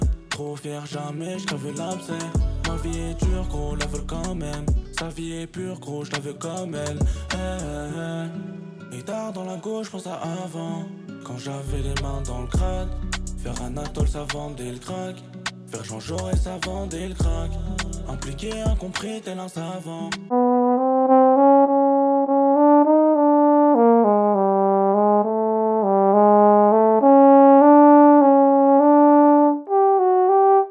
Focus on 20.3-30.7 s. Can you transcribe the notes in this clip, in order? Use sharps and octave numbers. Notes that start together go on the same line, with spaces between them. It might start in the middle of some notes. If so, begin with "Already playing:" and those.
Already playing: B3
C4
C4
C#4
C#4
C#4
D4
D#4
D4
A#3
G#3
G3
G#3
A3
G3
G#3
A3
C#4
D4
C#4
D4
G4
F#4
G4